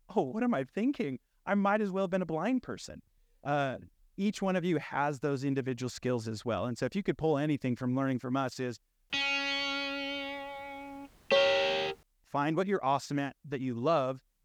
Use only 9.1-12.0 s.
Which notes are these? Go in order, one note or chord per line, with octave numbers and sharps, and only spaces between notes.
C#4
G4 A#4 C#5